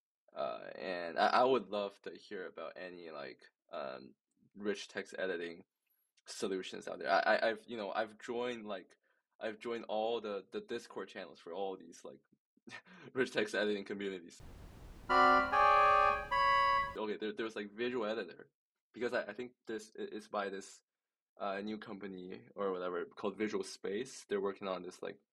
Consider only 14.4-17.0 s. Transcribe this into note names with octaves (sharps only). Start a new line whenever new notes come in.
C4 F#4 D5 B5 F6
G#4 C#5 D5 G5 G#5
C#5 B5